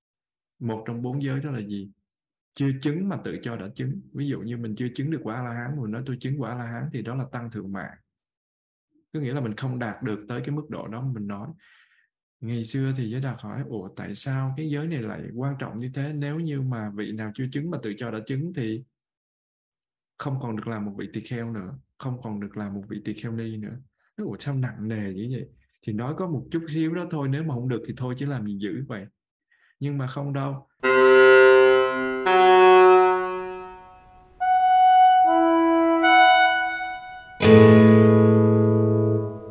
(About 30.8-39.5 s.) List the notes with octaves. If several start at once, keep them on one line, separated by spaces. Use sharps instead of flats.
C3
F#3
F#5
E4
F#5
A2 G#3 B4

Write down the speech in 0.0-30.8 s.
một trong bốn giới đó là gì? Chưa chứng mà tự cho đã chứng. Ví dụ như mình chưa chứng được quả la hán mình nói tôi chứng quả la hán thì đó là tăng thượng mạng. Có nghĩa là mình không đạt được tới cái mức độ đó mình nói. Ngày xưa thì giới đạt hỏi, ủa, tại sao cái giới này lại quan trọng như thế? Nếu như mà vị nào chưa chứng mà tự cho đã chứng thì không còn được làm một vị tỳ kheo nữa, không còn được làm một vị tỳ kheo ni nữa. Nó ủa, sao nặng nề như vậy? Thì nói có một chút xíu đó thôi, nếu mà không được thì thôi chứ làm gì dữ vậy nhưng mà không đâu.